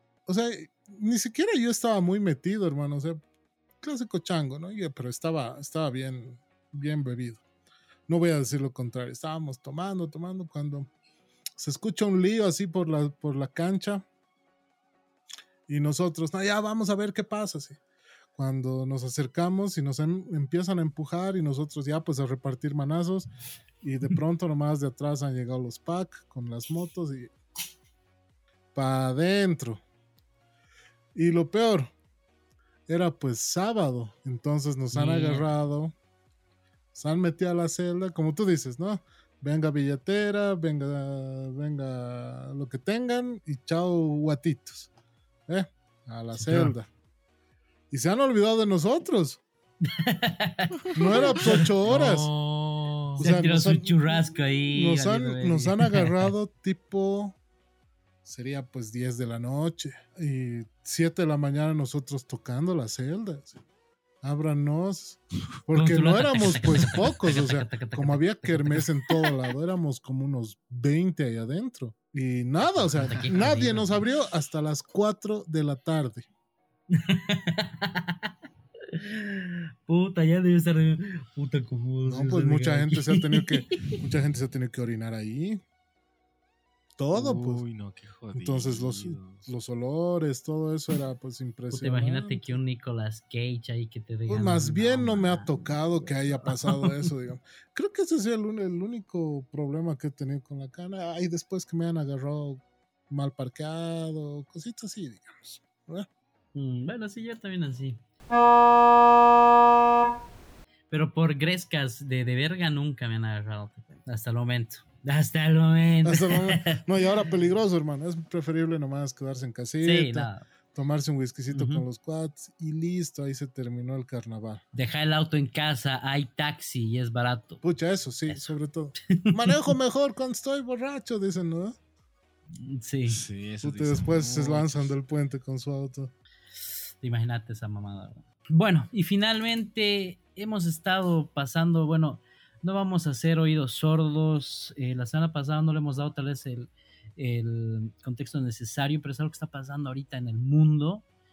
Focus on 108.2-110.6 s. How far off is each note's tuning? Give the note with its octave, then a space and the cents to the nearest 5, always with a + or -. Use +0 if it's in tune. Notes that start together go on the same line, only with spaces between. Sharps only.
A#3 +40